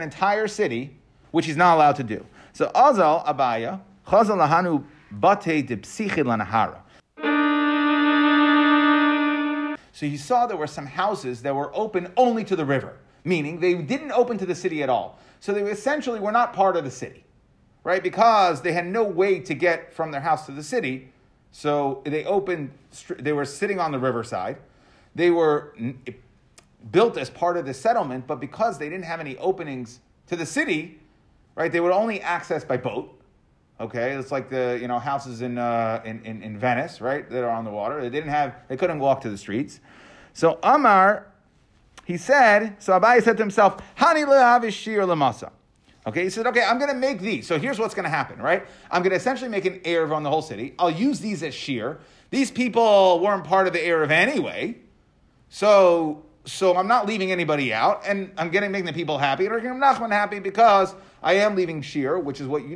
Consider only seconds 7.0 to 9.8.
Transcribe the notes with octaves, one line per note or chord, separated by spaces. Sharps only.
D4 D#4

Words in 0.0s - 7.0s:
entire city, which he's not allowed to do? So Azal Abaya, Chazal Lahanu Bate de Lanahara.